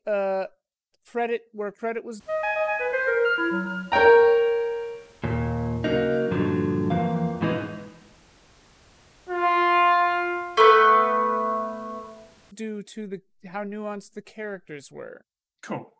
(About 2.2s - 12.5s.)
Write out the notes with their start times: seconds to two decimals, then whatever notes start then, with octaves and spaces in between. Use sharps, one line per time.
2.28 D#5
2.43 G#5
2.56 D#5
2.68 G#5
2.80 B4
2.93 C5
3.07 A#4
3.25 F6
3.38 E4
3.51 F#3
3.67 F6
3.92 A#4 C#5 G5 A#5
5.24 D#2 A#2
5.84 C#3 F#3 A#3 D#4
6.31 G2 A#2 D3 F3 F#3
6.90 F2 E3 F3 A#3 F5
7.41 G#2 B2 E3 G#3 B3 D#4
9.29 F4
10.57 A3 B3 B4 B5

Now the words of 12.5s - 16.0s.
due to the how nuanced the characters were. Cool.